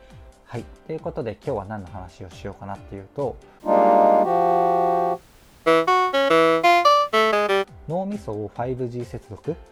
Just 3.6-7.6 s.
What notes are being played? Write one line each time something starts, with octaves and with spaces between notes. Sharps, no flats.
G3 G#3 A#3 D4 D#4 F4
F3 F#4 G4
E3
F#4
C#4
E3
F4
D5
A3
G#3
G3